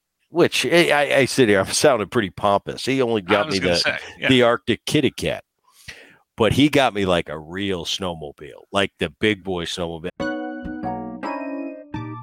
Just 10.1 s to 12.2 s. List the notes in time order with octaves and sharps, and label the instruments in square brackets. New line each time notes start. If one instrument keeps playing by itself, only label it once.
[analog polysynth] B3 F#5 F#6 [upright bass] D#4 [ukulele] C#5
[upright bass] D#4
[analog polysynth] B1 [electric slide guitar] A#3 [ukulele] C#5 F#5 A#5
[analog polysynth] C#4 E4 D#7 [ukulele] D4 A#5 [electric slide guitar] C5 D#5
[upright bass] A#2 [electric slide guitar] D#4 G4 [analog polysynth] A5 D6